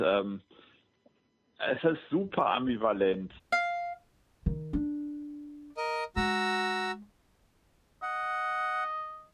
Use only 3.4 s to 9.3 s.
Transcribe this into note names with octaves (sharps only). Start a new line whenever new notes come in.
F5
D#3
D4
A#4 D#5
G#3 F#4 A#5 E6
D#5 F#5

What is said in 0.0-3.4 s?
Ähm, es ist super ambivalent.